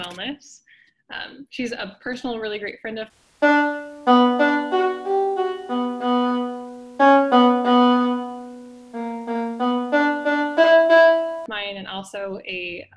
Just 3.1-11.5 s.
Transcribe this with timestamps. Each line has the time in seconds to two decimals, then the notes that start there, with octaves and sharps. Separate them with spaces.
3.42 D4
4.07 B3
4.39 D4
4.72 F#4
5.05 G4
5.37 F#4
5.69 B3
6.02 B3
7.00 C#4
7.32 B3
7.65 B3
8.94 A#3
9.28 A#3
9.60 B3
9.92 D4
10.25 D4
10.57 E4
10.89 E4